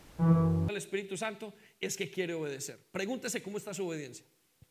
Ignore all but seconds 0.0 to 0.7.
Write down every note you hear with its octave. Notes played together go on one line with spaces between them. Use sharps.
F#2 E3